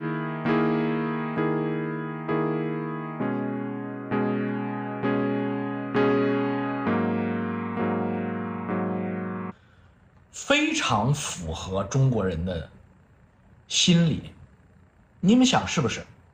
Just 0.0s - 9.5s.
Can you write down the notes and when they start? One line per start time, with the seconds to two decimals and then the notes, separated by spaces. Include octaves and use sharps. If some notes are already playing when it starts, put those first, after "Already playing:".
Already playing: D#3 A#3 E4 G#4
0.45 D#3 A#3 E4 G#4
1.36 D#3 A#3 E4 G#4
2.28 D#3 A#3 E4 G#4
3.20 B2 G#3 C#4 G#4
4.11 B2 G#3 C#4 G#4
5.03 B2 G#3 C#4 G#4
5.94 B2 G#3 C#4 G#4
6.86 G#2 F#3 A#3
7.77 G#2 F#3 A#3
8.68 G#2 F#3 A#3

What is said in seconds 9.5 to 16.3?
非常符合中国人的心理，你们想是不是？